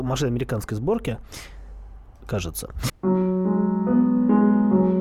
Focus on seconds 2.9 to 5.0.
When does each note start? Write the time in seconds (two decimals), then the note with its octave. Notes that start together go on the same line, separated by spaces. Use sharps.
3.03 F#3
3.45 G#3
3.87 B3
4.29 G#3
4.71 F#3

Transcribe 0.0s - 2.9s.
машина американской сборки кажется.